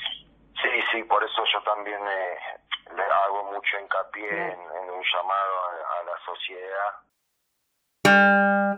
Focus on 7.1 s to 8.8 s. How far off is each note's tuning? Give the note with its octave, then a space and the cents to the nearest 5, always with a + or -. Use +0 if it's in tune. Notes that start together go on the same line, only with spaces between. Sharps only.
G3 +30